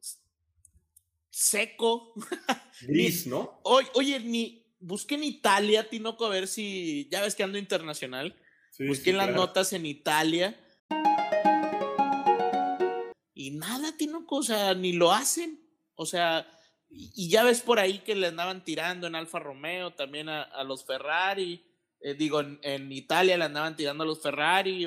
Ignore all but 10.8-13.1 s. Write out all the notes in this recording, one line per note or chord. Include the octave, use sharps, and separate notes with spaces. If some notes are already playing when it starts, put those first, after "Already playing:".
D#4 A#5
G#5
G#4 F5
D#5
D#4 G#5
D#5
G#4
C#5
C#4 G#5
G#5
F#4 A#4 G#5
F#5
C#4 F#5
F#4 A#4 F#5